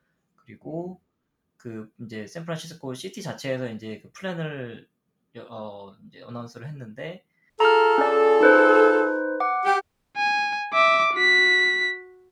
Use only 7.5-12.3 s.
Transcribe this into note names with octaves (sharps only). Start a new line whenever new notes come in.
F4 G#4 A4 A#5 F6
C#4 D5
D#4 B4 C5
F#5 D6
G4
G#5
E5 D6
F#4 B6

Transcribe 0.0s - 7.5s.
그리고 그 이제 샌프란시스코 city 자체에서 이제 그 플랜을 여- 어 이제 announce를 했는데